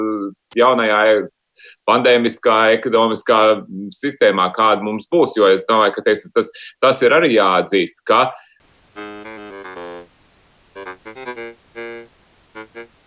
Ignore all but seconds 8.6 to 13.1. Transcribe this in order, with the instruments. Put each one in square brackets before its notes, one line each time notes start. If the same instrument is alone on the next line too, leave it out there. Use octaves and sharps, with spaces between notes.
[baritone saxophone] G#2
A2
G#2
G2
F#2
F2
G2
F#2
A2
C3
B2
A#2
A#2
A2
A#2